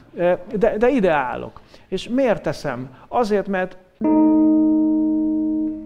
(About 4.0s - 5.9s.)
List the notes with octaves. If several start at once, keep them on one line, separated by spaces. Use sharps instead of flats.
A3 D#4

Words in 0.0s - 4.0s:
De, de ide állok. És miért teszem? Azért, mert,